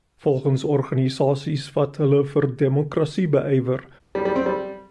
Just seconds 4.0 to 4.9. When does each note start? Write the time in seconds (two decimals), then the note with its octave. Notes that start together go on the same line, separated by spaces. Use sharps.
4.15 G3
4.25 G3
4.36 C4
4.46 G3